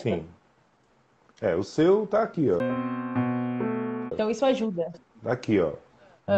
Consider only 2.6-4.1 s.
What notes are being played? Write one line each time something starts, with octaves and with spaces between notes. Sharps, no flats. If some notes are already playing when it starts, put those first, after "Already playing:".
Already playing: B2 C5
C4
B2
A3